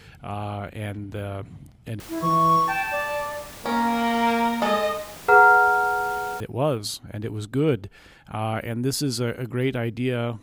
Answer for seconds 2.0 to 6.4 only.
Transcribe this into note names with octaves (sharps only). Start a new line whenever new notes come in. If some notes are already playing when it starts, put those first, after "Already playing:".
E4
E3 C#6
G5 A5
D5
A#3 C#4 A#4
G#3 A4 D#5
G#4 B4 F#5 A#5 F6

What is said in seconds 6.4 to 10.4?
it was, and it was good. Uh, and this is a, a, great idea